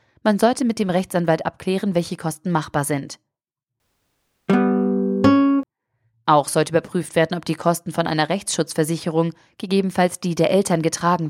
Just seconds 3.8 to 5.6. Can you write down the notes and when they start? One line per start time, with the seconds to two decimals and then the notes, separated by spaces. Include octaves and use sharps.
4.50 G3 B3
5.24 C#4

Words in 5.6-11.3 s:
Auch sollte überprüft werden, ob die Kosten von einer Rechtsschutzversicherung, gegebenenfalls die der Eltern, getragen